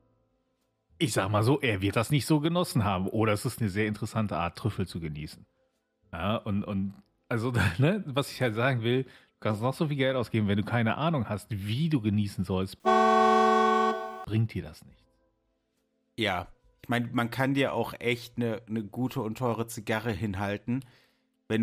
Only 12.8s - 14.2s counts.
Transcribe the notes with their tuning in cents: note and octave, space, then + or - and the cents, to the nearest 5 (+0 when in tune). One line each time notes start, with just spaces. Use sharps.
A3 +0 F#4 +25